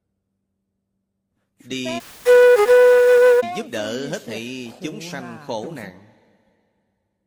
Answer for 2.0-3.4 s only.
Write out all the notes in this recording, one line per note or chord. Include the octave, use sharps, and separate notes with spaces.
B4
G#4
B4